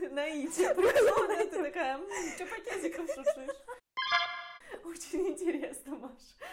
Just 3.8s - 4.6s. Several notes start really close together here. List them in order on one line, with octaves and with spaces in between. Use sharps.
C6 G#6 D6 F5